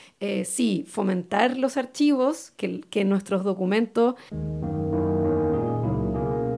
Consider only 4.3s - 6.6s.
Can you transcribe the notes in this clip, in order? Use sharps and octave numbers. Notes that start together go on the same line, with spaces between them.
D#2 D#3 G#3
F#2 D#3 A#3
F#2 D#3 A#3 C#4 E4
E2 D#3 A#3 C#4
A#2 G#3 D#4 G#4
C#2 C#3 F#3 A#3 E4
B2 A#3 C#4 G#4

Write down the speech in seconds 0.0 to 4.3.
eh, sí, fomentar los archivos, que, que nuestros documentos,